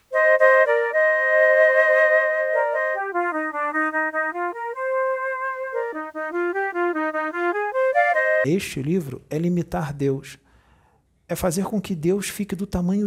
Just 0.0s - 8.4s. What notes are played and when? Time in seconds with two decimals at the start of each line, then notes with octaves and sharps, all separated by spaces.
0.12 C5 D#5
0.39 C5 D#5
0.66 A#4 D5
0.93 C5 D#5
2.53 A#4 D5
2.73 C5 D#5
2.93 G4
3.13 F4
3.32 D#4
3.53 D4
3.72 D#4
3.93 D#4
4.13 D#4
4.33 F4
4.54 A#4
4.73 C5
5.73 A#4 D5
5.93 D#4
6.14 D#4
6.33 F4
6.53 G4
6.73 F4
6.93 D#4
7.13 D#4
7.33 F4
7.53 G#4
7.73 C5
7.94 D5 F5
8.14 C5 D#5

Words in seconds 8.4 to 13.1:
este livro é limitar Deus. É fazer com que Deus fique do tamanho